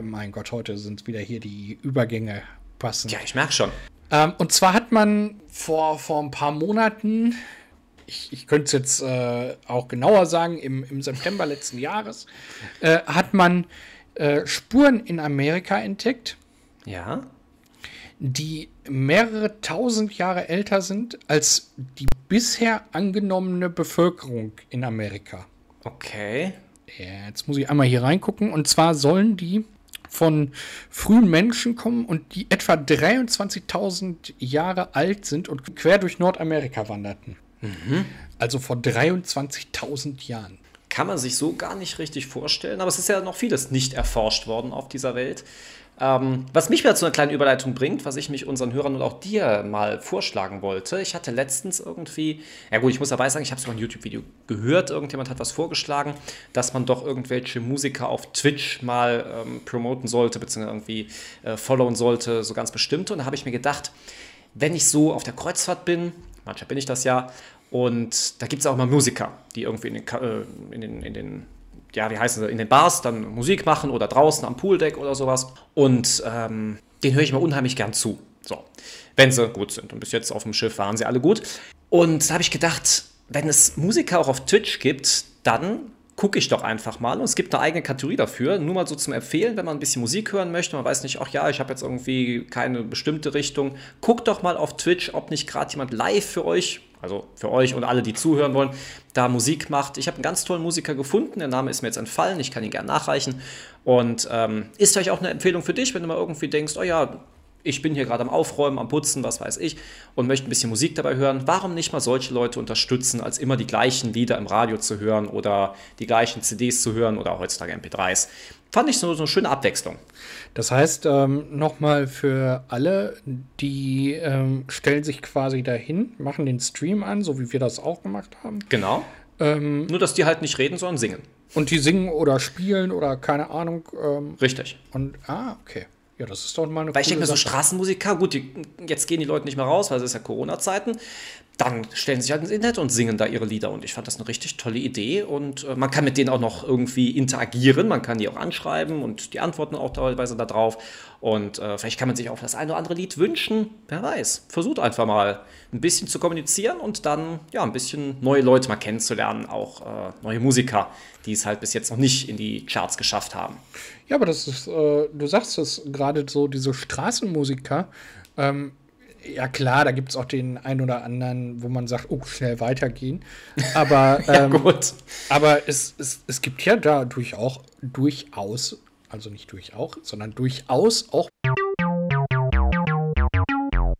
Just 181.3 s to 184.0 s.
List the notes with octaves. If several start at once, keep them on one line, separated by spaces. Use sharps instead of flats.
C3
G4
F3
C#3
C3
C2
F3
D#3
C#2
F#2
C#4
F1